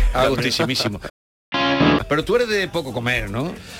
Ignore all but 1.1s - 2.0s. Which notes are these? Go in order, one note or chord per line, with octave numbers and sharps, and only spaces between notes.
C#4 F4
D2 E3 G#3 D4 D#6